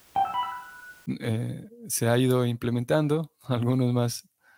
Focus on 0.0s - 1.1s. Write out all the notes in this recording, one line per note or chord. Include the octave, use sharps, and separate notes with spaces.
G5
E6
B5
E6
F#6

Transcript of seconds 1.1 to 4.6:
se ha ido implementando, algunos más,